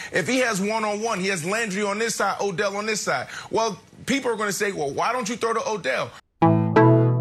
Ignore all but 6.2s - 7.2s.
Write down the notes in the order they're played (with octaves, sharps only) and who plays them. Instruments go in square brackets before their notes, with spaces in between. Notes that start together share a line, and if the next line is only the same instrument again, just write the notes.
[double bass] A2 [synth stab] E3
[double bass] B2 [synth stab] A3 E4